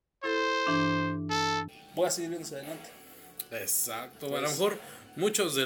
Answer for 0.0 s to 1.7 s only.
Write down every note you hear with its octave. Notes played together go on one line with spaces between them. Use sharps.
E4 A4 C5 C6
G2 E3 D4
A4